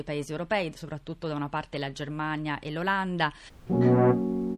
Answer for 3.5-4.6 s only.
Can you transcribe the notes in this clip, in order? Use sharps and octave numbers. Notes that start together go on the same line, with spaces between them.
B2 F#3 A#3 C#4 F#4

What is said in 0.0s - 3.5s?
paesi europei, soprattutto da una parte la Germania e l'Olanda.